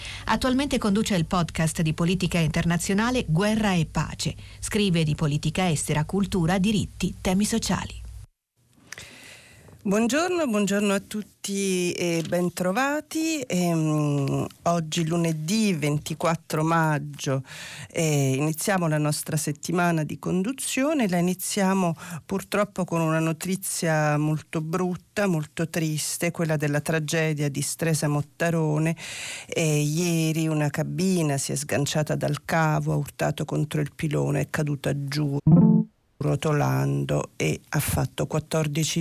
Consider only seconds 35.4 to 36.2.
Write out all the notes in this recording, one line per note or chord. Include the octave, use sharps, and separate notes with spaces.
D#3 F3 A3 C4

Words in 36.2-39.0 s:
rotolando e ha fatto 14